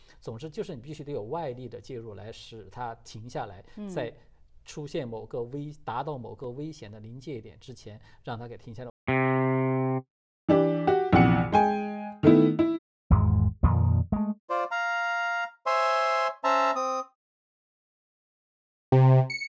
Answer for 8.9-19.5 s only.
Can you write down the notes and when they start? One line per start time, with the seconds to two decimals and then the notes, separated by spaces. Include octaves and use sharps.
9.08 C3
10.49 E3 D4 G4
10.87 F#4 G4
11.13 A#1 E2 C3 F#5 C#7
11.52 G#3 G5 G#5
12.23 D#3 A3 B3 E4
12.59 E4
13.10 G#1 E2 G#2 G#3
13.63 F2 A#2 D#3 F3
14.12 G#3 A3
14.50 F4 C5 D5
14.71 F5 A#5
15.66 C5 C#5 E5 G#5 C6
16.44 C#4 C5 E5 A5 A#5
16.76 C4 D#6
18.92 C3
19.30 C#7